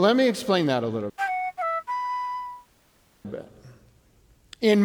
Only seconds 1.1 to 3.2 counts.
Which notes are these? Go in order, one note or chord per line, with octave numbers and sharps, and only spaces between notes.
G5
F#5
F#5
E5
B5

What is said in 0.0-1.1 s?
let me explain that a little